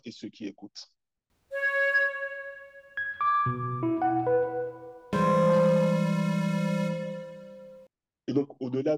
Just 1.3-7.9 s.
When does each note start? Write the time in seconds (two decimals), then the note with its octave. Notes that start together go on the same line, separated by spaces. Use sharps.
1.52 C#5
2.97 G#6
3.21 D6
3.46 B2
3.83 E4
4.02 F#5
4.27 B4
5.13 E3 G3 G#3 C5